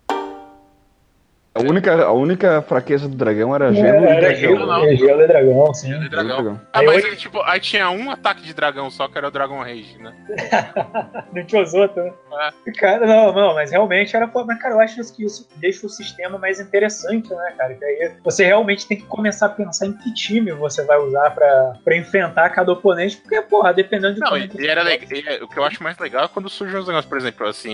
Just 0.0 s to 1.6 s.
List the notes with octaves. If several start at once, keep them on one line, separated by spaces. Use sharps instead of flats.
D4 G4 A#4